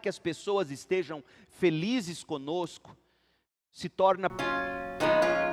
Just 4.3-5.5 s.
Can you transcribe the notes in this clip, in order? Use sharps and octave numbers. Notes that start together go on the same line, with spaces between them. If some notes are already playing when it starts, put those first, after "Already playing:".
Already playing: A#2 F#3
C#4 F4
A#2 F3 G#3 B3 D#4
C#4 F4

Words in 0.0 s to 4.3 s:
que as pessoas estejam felizes conosco, se torna